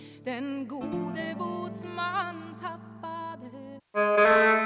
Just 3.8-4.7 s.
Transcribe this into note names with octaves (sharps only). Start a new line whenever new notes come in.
G#3
G#3
A3